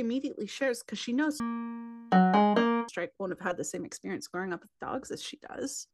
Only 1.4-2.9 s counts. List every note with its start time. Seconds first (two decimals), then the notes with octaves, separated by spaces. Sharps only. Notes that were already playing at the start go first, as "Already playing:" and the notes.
Already playing: A#3
2.12 F#3
2.34 G#3
2.56 A#3